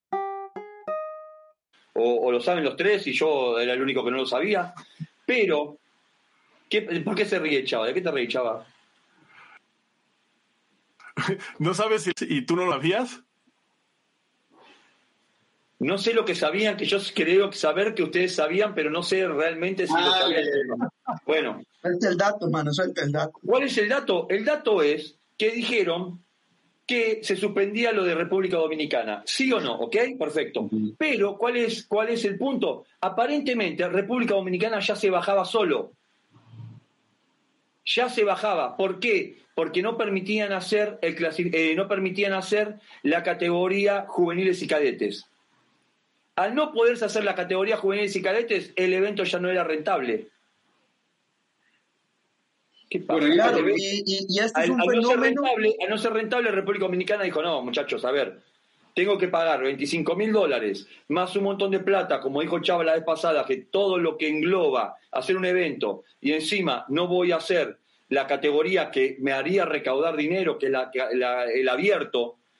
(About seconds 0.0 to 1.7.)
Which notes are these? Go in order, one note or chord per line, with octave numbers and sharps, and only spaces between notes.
G4
G#4
D#5